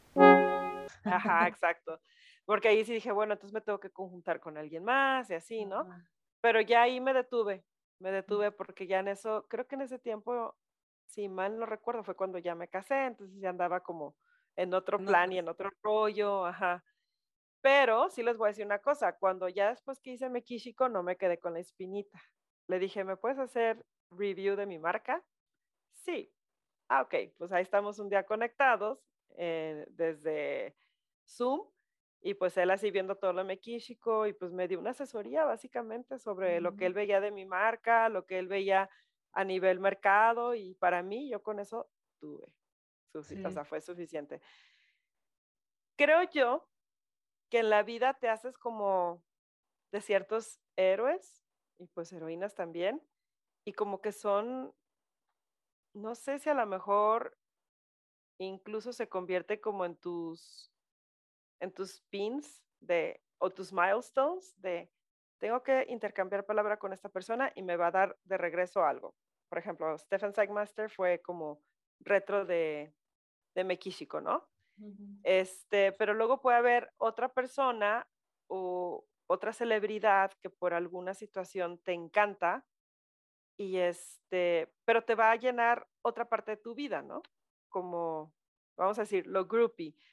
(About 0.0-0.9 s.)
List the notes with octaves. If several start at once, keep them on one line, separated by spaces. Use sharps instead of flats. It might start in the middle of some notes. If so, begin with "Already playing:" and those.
F#3 C#4 G#4